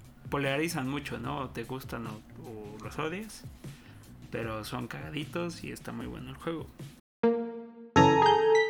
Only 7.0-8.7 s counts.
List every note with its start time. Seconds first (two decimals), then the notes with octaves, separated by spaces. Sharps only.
7.23 A#3
7.96 F#2 C#3 E3 A4 G#5 A#5
8.22 G#4 G6
8.55 B6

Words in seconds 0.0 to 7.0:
polarizan mucho, ¿no? O te gustan o, o los odias. Pero son cagaditos y está muy bueno el juego.